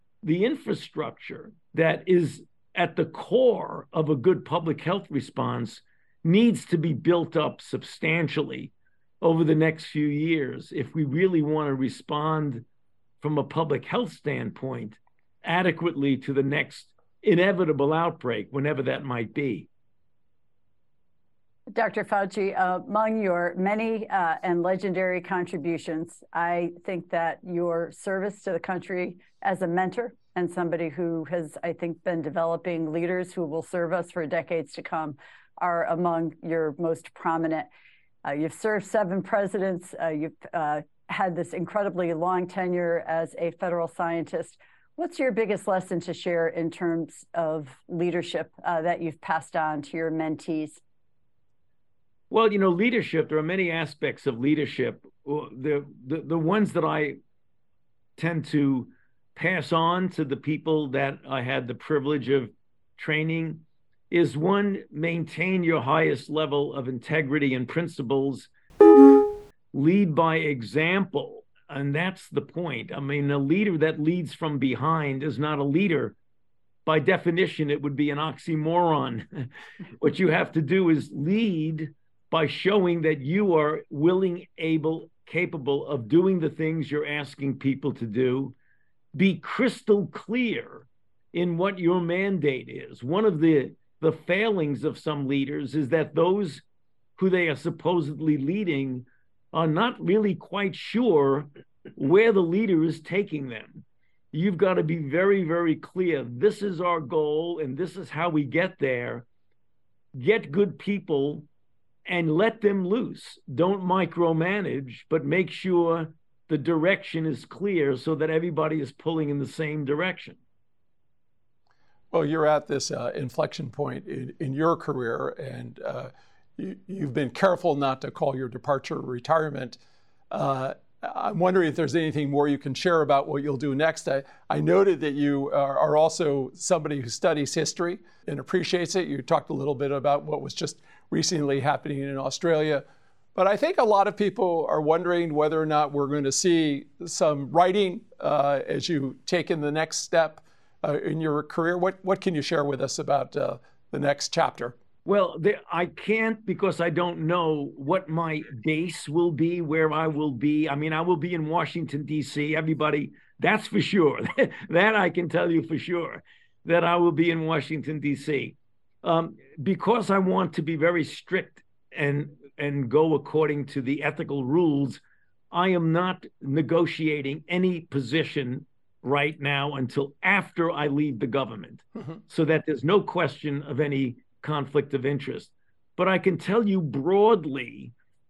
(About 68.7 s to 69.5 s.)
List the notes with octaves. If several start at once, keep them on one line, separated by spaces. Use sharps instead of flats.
E4 G#4
C#4